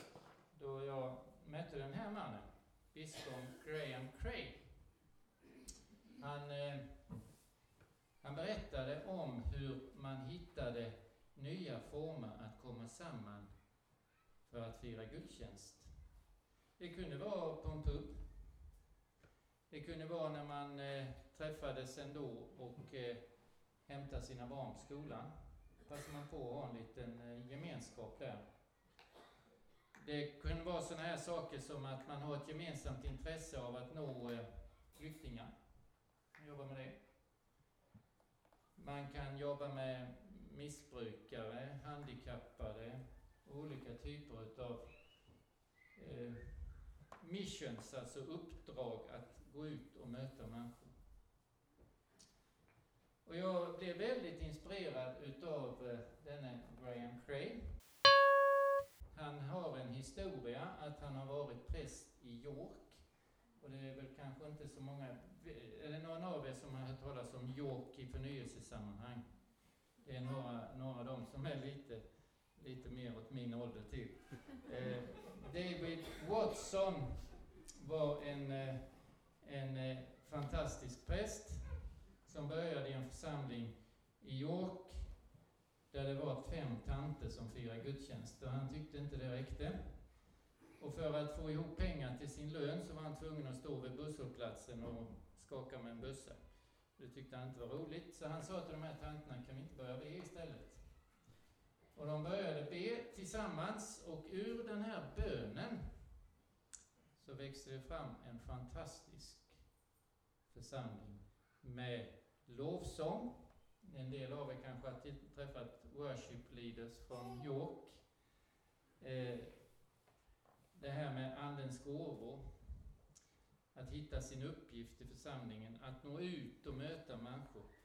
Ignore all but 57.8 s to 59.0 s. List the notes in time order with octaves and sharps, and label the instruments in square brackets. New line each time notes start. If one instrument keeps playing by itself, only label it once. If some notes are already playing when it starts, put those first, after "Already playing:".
[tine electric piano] C#5